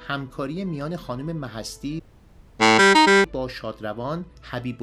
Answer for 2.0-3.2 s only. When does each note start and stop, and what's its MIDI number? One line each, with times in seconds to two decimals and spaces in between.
2.61 2.74 45
2.79 2.93 55
2.95 3.03 63
3.07 3.22 55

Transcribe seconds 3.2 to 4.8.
با شادروان حبیب